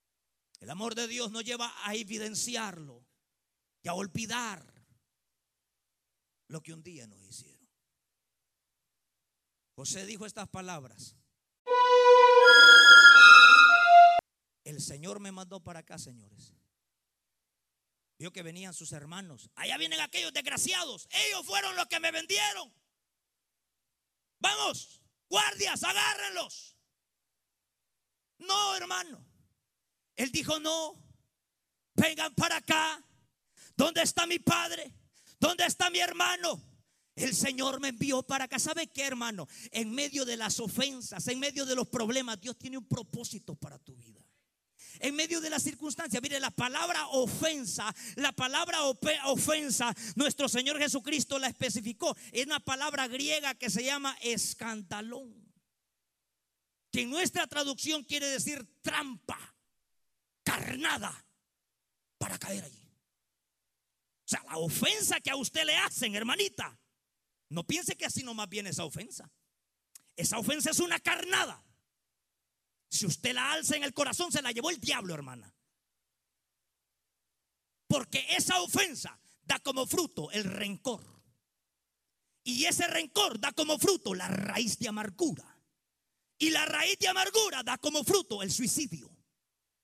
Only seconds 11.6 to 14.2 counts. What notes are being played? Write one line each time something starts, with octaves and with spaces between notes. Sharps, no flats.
B4
F6 G#6
D#6 E6
F5